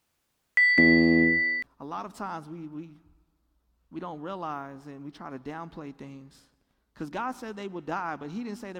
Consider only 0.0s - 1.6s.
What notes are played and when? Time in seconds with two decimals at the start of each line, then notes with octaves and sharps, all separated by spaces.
0.57 B6
0.78 E2 B6